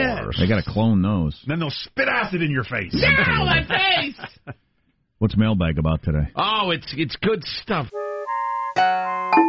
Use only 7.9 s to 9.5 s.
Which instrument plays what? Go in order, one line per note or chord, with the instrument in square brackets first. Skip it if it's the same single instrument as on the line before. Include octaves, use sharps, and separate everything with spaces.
[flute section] G#4 D5
C#5 A#5 C6
[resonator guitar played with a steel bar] F#3 F#4 F#5 [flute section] F6
[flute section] C6
[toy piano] E4 A5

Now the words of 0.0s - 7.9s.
Yes. They got to clone those. Then they'll spit acid in your face. Yeah, my face. What's mailbag about today? Oh, it's it's good stuff.